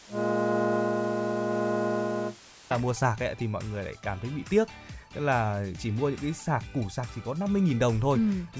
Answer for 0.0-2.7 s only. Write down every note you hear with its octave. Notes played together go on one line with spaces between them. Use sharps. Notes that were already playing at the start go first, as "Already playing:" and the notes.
A#2 G#3